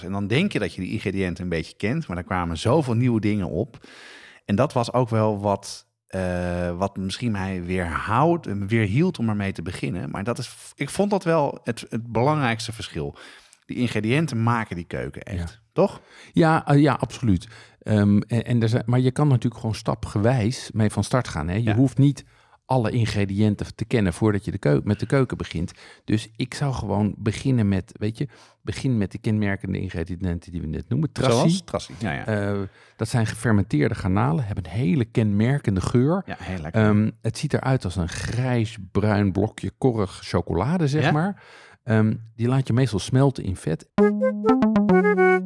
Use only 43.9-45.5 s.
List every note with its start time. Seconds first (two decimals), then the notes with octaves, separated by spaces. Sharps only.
43.98 G#3 G#4
44.21 C5
44.44 A4
44.49 C4
44.62 A3
44.76 G#3
44.89 F#3 F#4
45.03 G#4
45.16 F#4